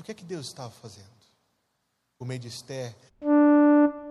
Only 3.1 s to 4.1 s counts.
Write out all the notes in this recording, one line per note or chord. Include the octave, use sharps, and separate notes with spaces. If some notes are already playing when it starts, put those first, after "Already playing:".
D4